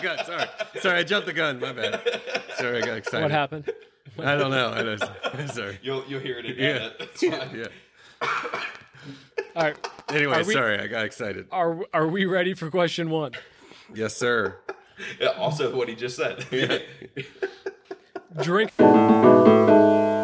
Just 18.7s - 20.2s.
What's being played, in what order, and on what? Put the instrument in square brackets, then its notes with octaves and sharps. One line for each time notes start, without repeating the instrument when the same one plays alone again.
[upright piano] G#2 B2 [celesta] E4 A4 D5 F#5 A5
[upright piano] A2
A2
[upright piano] G#2 B2 [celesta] F#4 B4 E5 B5 D6
[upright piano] A2
[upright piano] G#2 [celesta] A4 E5 A5